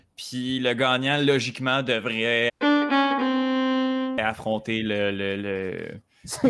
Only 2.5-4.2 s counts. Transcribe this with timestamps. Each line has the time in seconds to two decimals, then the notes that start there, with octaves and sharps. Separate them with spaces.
2.61 D4
2.91 C#4
3.20 C4